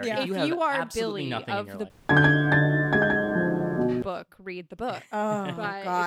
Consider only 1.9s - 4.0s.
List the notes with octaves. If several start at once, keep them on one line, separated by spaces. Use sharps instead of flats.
D3 G#6
G6
G#6
D3 A6
G#3 G#6
G6
G#6
F3
B2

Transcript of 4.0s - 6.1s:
book, read the book. Oh but God.